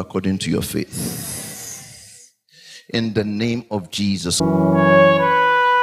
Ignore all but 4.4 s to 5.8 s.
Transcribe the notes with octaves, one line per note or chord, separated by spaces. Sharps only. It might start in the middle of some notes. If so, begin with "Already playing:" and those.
Already playing: F#2 E3 C#4
C#5
B4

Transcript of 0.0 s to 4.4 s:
according to your faith. In the name of Jesus